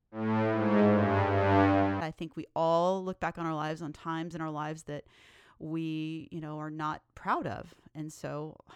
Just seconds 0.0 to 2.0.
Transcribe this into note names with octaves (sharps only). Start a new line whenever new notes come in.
A2
G#2
G2
G2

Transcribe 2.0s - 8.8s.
I think we all look back on our lives on times in our lives that we, you know, are not proud of. And so